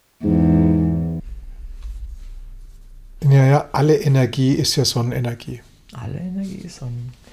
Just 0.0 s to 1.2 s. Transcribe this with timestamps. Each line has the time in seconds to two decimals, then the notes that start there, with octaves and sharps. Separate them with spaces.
0.24 E2 G#2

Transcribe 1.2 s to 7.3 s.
Ja, ja, alle Energie ist ja Sonnenenergie. Alle Energie ist Sonnen.